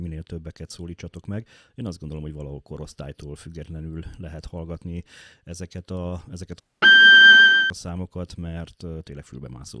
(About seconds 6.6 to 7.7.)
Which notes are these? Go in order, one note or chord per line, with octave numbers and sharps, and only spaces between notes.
G6